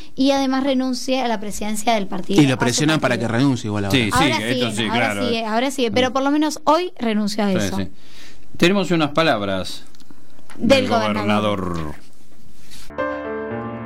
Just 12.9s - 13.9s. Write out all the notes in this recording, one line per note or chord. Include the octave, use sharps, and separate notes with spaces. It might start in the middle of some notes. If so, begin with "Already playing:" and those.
Already playing: D2
D4 C5
A3
A#2